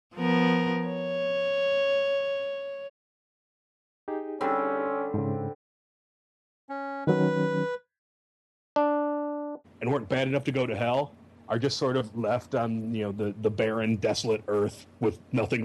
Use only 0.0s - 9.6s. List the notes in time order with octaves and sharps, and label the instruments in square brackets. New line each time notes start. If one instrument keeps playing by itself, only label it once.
[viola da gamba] F3 B3 A#4
C#5
[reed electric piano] D#4 G4 G#4
[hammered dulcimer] D3 G3 C4 [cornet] C#4
[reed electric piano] G#2 C#3
[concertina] C#4
[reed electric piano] D#3 F#3 C#4 [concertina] B4
[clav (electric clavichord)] D4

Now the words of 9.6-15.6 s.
and weren't bad enough to go to hell are just sort of left on you know the, the barren desolate earth with nothing